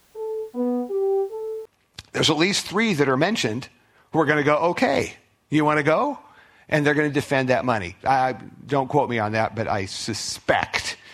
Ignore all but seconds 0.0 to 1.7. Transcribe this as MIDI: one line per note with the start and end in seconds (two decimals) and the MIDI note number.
0.16 0.42 69
0.54 0.82 59
0.90 1.23 67
1.30 1.63 69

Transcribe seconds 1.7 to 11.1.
there's at least three that are mentioned who are going to go, okay, you want to go? And they're going to defend that money. I, don't quote me on that, but I suspect.